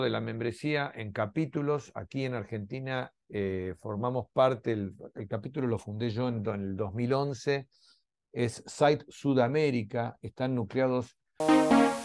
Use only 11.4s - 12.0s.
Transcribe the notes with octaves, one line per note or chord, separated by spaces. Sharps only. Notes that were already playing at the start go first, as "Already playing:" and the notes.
Already playing: D#3
C4 D#4
A#3 C#4